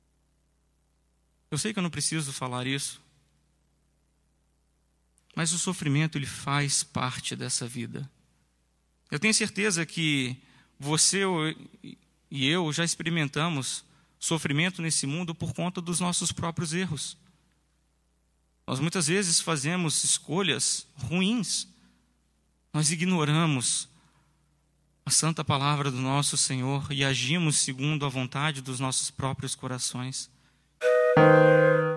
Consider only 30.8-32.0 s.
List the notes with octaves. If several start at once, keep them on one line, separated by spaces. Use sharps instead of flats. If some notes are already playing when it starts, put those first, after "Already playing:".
B4 D#5
D#3 C5